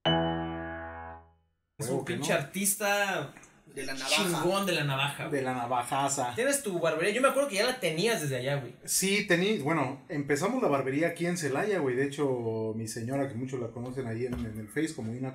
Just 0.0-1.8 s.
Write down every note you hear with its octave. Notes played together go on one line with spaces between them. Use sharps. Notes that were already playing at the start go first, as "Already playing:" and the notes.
E2 E3 F#7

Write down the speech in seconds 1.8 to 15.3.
Es huevo un pinche artista De la navaja. chingón de la navaja, güey. De la navajaza. Tienes tu barbería, yo me acuerdo que ya la tenías desde allá, güey. Sí, tení, bueno, empezamos la barbería aquí en Celaya, güey. De hecho, mi señora, que muchos la conocen ahí en, en el Face como Ina